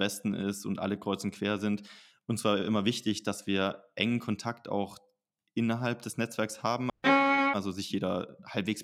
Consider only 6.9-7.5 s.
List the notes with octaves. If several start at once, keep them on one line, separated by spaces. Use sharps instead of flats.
C#4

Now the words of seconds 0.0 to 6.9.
Westen ist und alle kreuz und quer sind. Und zwar immer wichtig, dass wir engen Kontakt auch innerhalb des Netzwerks haben,